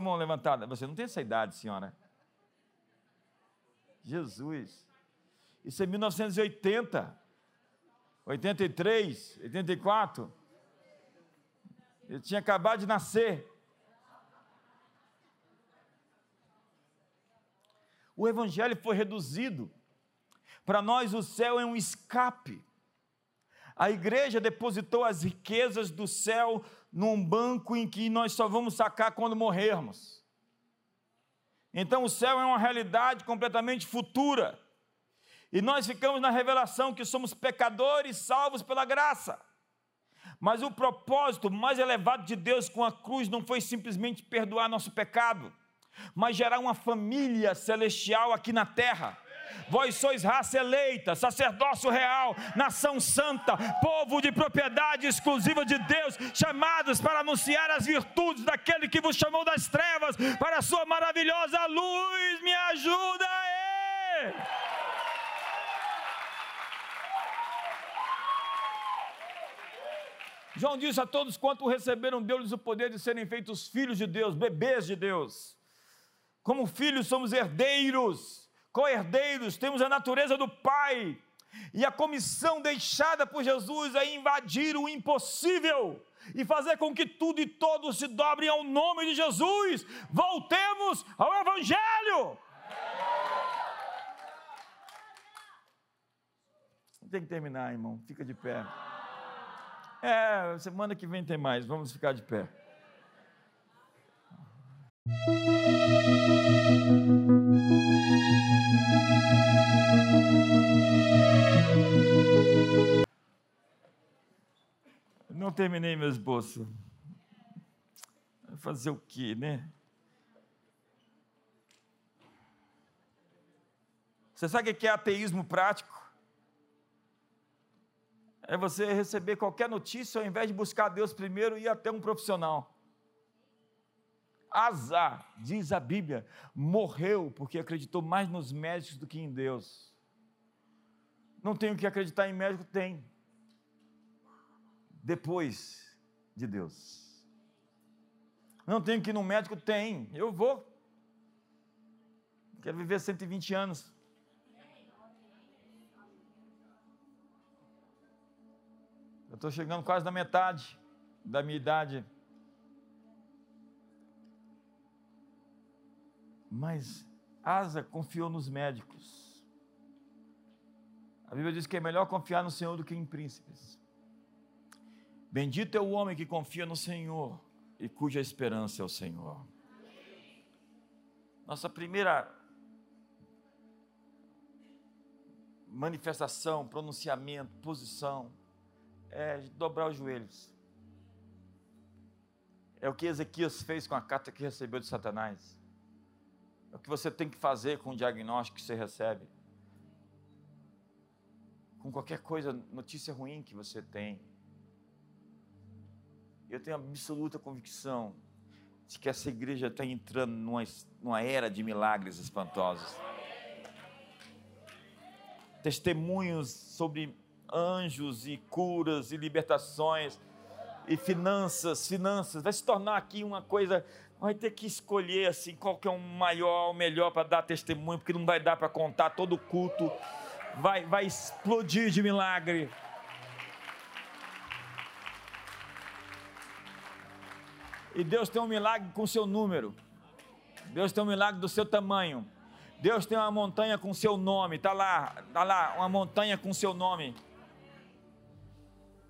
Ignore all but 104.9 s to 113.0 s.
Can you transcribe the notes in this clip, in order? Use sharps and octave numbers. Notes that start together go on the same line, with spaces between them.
A#2 E5
E4
E4 D#5
B3
A#2 E5
B3
E4
A#2
B3
B3
B3
B3
A#2 G#5
E4
B3 A#5
B3
A#2 G#5
A#2
A#3 E5
D#4
A#2
A#2
A#3
A#3
A#3
D#4
D#4
A#3
A#2 D#5
D#4
A#2 C#5
A#2
E3 B4
D#4
B3
D#4
G#4
D#4
G#4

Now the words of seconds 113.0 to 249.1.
Não terminei meu esboço. Fazer o quê, né? Você sabe o que é ateísmo prático? É você receber qualquer notícia ao invés de buscar Deus primeiro e ir até um profissional. Asa, diz a Bíblia, morreu porque acreditou mais nos médicos do que em Deus. Não tenho que acreditar em médico? Tem. Depois de Deus. Não tenho que ir no médico? Tem. Eu vou. Quero viver 120 anos. Eu estou chegando quase na metade da minha idade. Mas Asa confiou nos médicos. A Bíblia diz que é melhor confiar no Senhor do que em príncipes. Bendito é o homem que confia no Senhor e cuja esperança é o Senhor. Nossa primeira manifestação, pronunciamento, posição é dobrar os joelhos. É o que Ezequias fez com a carta que recebeu de Satanás. É o que você tem que fazer com o diagnóstico que você recebe. Com qualquer coisa, notícia ruim que você tem. Eu tenho absoluta convicção de que essa igreja está entrando numa, numa era de milagres espantosos. Testemunhos sobre anjos e curas e libertações e finanças, finanças, vai se tornar aqui uma coisa, vai ter que escolher assim qual que é o maior, o melhor para dar testemunho, porque não vai dar para contar todo o culto, vai, vai explodir de milagre. E Deus tem um milagre com o seu número. Deus tem um milagre do seu tamanho. Deus tem uma montanha com seu nome. Está lá, está lá, uma montanha com seu nome.